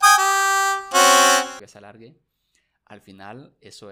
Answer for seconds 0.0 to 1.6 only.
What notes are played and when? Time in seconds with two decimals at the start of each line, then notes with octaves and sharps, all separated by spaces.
0.03 G5 G#5 D#6
0.18 G4
0.94 C4 C#4 F#4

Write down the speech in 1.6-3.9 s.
que se alargue. Al final, eso